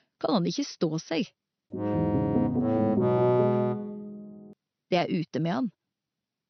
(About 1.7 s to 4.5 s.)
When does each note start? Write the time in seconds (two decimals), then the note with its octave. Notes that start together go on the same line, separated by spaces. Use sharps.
1.73 G#2 F#3
1.93 E2
2.14 C#3
2.35 B3
2.50 G#2
2.56 A2 B3
2.76 G#2
2.97 B2 F#3
3.18 F#4
3.39 G#3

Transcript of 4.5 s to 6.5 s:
Det er ute med han.